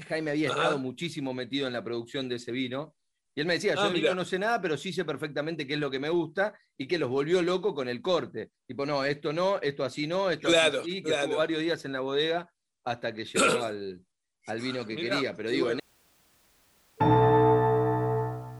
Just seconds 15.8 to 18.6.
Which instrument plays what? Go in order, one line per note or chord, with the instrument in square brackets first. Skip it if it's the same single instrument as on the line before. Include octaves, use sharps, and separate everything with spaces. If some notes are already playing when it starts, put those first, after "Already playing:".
[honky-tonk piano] B1 A5 [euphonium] A4